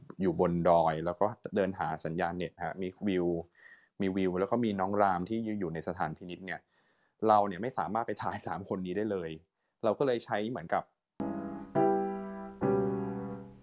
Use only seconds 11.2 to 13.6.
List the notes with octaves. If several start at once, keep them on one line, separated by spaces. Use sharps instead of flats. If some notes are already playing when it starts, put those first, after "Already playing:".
Already playing: G2 E3 G#3 C#4
G3 B3 E4 G4
C#2 B2 G3 C#4 G4